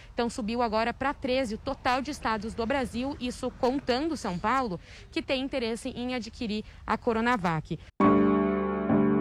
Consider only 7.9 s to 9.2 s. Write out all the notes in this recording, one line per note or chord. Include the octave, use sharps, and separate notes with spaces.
D2 D3 G3 C#6
D2 D3 G3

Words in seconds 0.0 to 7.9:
Então subiu agora para 13 o total de estados do Brasil, isso contando São Paulo, que tem interesse em adquirir a Coronavac.